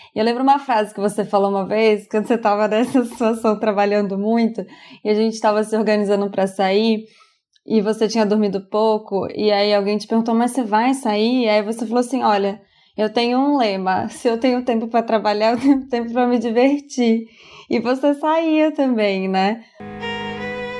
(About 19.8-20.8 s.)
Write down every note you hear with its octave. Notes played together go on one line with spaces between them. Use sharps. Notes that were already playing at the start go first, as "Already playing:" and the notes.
Already playing: G#2 D#3 G#3 B3
A#4
B4